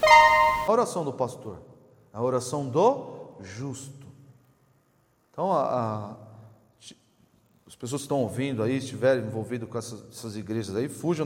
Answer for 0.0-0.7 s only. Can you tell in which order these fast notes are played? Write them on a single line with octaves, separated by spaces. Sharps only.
D#5 C6 A#5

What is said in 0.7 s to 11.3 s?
a oração do pastor, a oração do justo. Então, a, a, as pessoas que estão ouvindo aí, estiverem envolvidos com essas, essas, igrejas aí, fujam